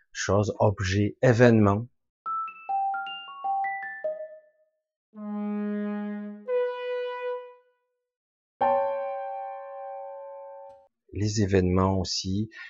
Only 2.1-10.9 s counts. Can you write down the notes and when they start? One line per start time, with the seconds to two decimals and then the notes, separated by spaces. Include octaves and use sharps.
2.26 E6
2.48 E7
2.69 G5
2.94 F6
3.07 F7
3.28 C#6
3.44 G5
3.64 B6
3.83 A6
4.04 D#5
5.16 G#3
6.48 B4
8.61 C#5 G5 A5 C6